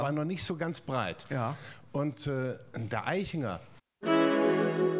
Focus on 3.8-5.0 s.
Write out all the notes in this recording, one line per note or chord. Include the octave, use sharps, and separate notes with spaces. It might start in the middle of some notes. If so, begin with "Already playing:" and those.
E3 G#3 C#4 E4
F#4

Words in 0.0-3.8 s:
war noch nicht so ganz breit. Ja. Und äh, der Eichinger,